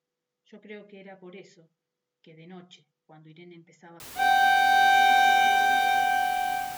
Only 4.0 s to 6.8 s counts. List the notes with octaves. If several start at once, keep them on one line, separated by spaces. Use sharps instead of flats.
F#5 G5